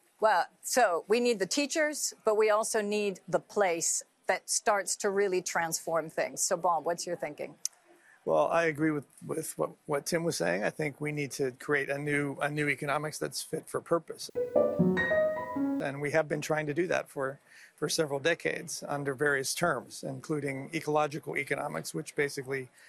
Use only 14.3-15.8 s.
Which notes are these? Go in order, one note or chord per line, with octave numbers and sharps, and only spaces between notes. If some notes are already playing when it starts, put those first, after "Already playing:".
B4
D5
F#3
A#6
D#5
B5
C#4